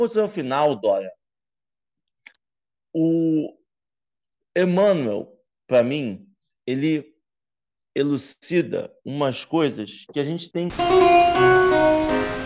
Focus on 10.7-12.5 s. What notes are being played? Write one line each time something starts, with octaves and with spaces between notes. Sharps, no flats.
F4
F#4
F4
C3 F#3 F#4
D#4
A#2 F3 G#3 C4